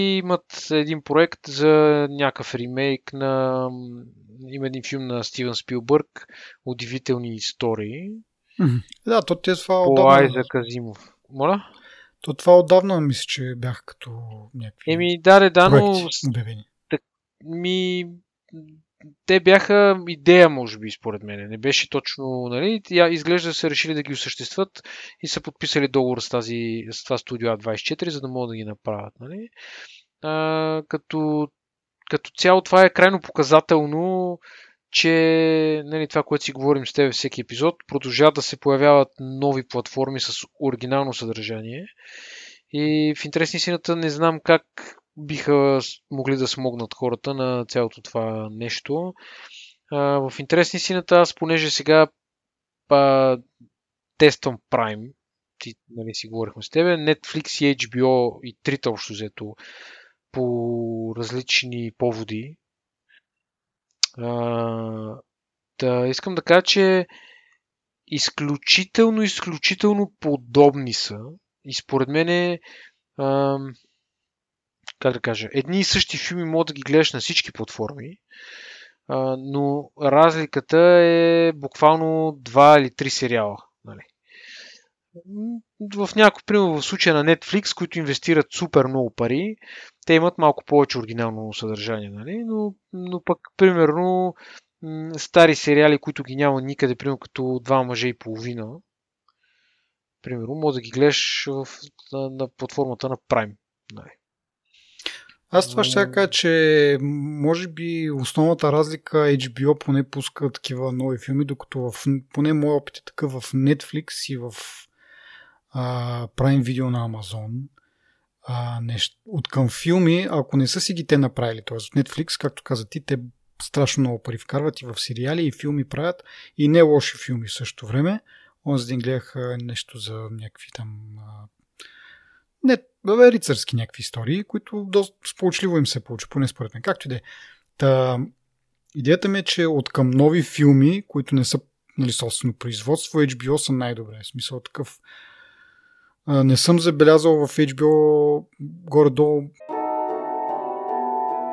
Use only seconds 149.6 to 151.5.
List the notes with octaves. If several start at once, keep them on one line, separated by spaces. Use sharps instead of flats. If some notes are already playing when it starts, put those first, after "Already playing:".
Already playing: C5 D#5
D#4 F#4 A4
A3 C4 F#4 A4
G3 C4 F#4
B3 E4 A4
B3 E4 B4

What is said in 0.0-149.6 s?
имат един проект за някакъв ремейк на има един филм на Стивен Спилбърг, Удивителни истории. Да, то те това по. Айза Казимов. Моля? То това отдавна мисля, че бях като някакви Еми, да, да, да, но... Обявени. Так, ми... Те бяха идея, може би, според мен. Не беше точно, нали? Изглежда са решили да ги осъществят и са подписали договор с, тази, с това студио A24, за да могат да ги направят, нали? А, като като цяло това е крайно показателно, че нали, това, което си говорим с теб всеки епизод, продължават да се появяват нови платформи с оригинално съдържание. И в интересни сината не знам как биха могли да смогнат хората на цялото това нещо. в интересни сината аз, понеже сега па, тествам Prime, ти, нали, си говорихме с тебе. Netflix и HBO и трите общо взето по различни поводи. Да, искам да кажа, че изключително, изключително подобни са. И според мен е, а, как да кажа, едни и същи филми могат да ги гледаш на всички платформи, а, но разликата е буквално два или три сериала. Нали. В някой, примерно в случая на Netflix, които инвестират супер много пари, те имат малко повече оригинално съдържание, нали? но, но пък, примерно, стари сериали, които ги няма никъде, примерно като два мъже и половина, примерно, може да ги гледаш в, на, на платформата на Prime. Нали. Аз това ще кажа, че може би основната разлика HBO поне пуска такива нови филми, докато в, поне моят опит е такъв в Netflix и в а, Prime Video на Amazon. А, нещо, от към филми, ако не са си ги те направили, т.е. от Netflix, както каза ти, те страшно много пари вкарват и в сериали, и филми правят, и не лоши филми в същото време. Онзи ден гледах нещо за някакви там не, бе, рицарски някакви истории, които доста сполучливо им се получи, поне според мен. Както и да е. Та, идеята ми е, че от към нови филми, които не са нали, собствено производство, HBO са най-добре. В смисъл такъв не съм забелязал в HBO горе-долу,